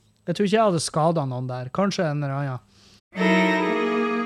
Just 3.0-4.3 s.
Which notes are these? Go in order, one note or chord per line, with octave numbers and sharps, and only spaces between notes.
F#3 D#4 E4 A4 A#4 A#6
A#3 G#4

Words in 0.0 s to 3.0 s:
Jeg tror ikke jeg hadde skada noen der. Kanskje en eller annen,